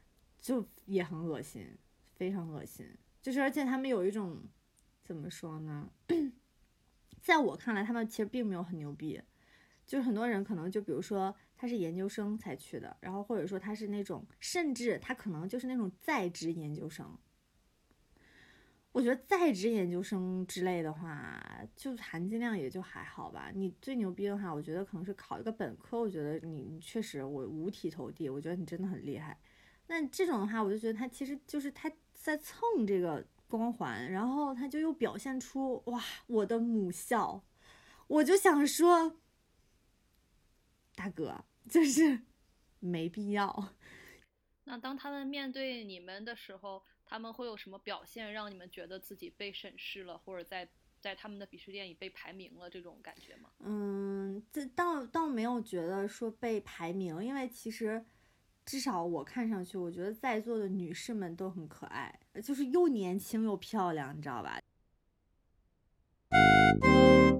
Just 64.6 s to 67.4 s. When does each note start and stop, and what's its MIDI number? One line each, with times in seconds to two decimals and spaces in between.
66.33 66.77 32
66.33 66.70 77
66.33 66.70 78
66.83 67.32 39
66.83 67.34 55
66.83 67.34 60
66.83 67.29 72
66.83 67.29 84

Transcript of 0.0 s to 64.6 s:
就也很恶心，非常恶心。就是而且他们有一种怎么说呢？在我看来，他们其实并没有很牛逼。就是很多人可能就比如说他是研究生才去的，然后或者说他是那种，甚至他可能就是那种在职研究生。我觉得在职研究生之类的话，就含金量也就还好吧。你最牛逼的话，我觉得可能是考一个本科。我觉得你你确实我五体投地，我觉得你真的很厉害。那这种的话，我就觉得他其实就是他在蹭这个光环，然后他就又表现出哇我的母校，我就想说，大哥就是没必要。那当他们面对你们的时候。他们会有什么表现让你们觉得自己被审视了，或者在在他们的鄙视链里被排名了这种感觉吗？嗯，这倒倒没有觉得说被排名，因为其实至少我看上去，我觉得在座的女士们都很可爱，就是又年轻又漂亮，你知道吧？